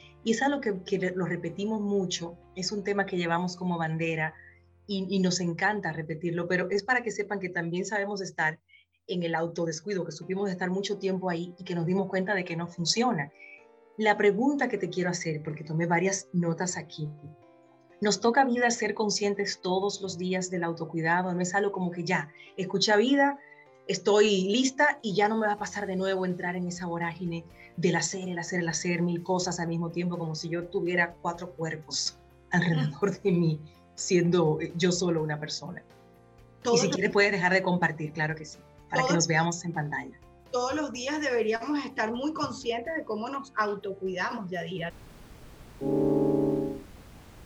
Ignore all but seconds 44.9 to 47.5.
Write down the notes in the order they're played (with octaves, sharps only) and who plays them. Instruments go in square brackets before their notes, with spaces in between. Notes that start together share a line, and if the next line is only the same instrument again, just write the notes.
[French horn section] D3 A3 C#4 D#4 G4 G#4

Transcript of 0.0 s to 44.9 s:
Y es algo que, que lo repetimos mucho, es un tema que llevamos como bandera y, nos encanta repetirlo, pero es para que sepan que también sabemos estar en el autodescuido, que supimos estar mucho tiempo ahí y que nos dimos cuenta de que no funciona. La pregunta que te quiero hacer, porque tomé varias notas aquí, nos toca vida ser conscientes todos los días del autocuidado, no es algo como que ya, escucha vida, estoy lista y ya no me va a pasar de nuevo entrar en esa vorágine del hacer, el hacer, el hacer mil cosas al mismo tiempo, como si yo tuviera cuatro cuerpos alrededor de mí, siendo yo solo una persona. y si quiere puede dejar de compartir, claro que sí, para que nos veamos en pantalla todos los días deberíamos estar muy conscientes de cómo nos autocuidamos, Yadira.